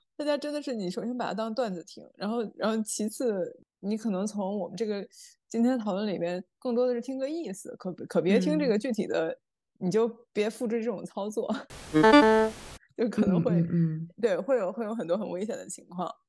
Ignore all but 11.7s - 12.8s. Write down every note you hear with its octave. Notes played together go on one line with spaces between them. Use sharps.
D#3
A3
D4
A3